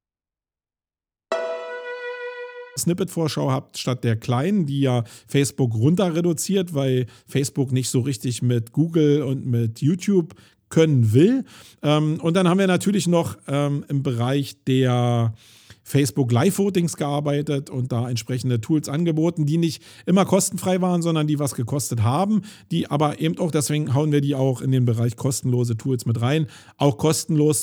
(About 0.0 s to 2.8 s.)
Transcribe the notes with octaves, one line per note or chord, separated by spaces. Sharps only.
B4 E5